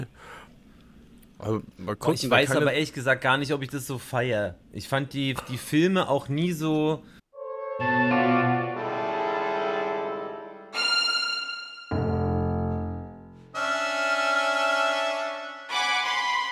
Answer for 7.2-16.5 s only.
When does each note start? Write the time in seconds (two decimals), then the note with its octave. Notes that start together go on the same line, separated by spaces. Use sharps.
7.35 A4 C5 C#5
7.80 B2 A5
8.11 F4 F#4 D5
8.74 G#1 C#2 G3 G#3 E4 A4
10.76 F6
11.91 F1
13.56 C#4 D4 E5 F6
15.71 F#5 G#5 B5 D6
16.03 B5 C6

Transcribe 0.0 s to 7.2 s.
Ja. Aber mal gucken, ich weiß aber ehrlich gesagt gar nicht, ob ich das so feier. Ich fand die, die Filme auch nie so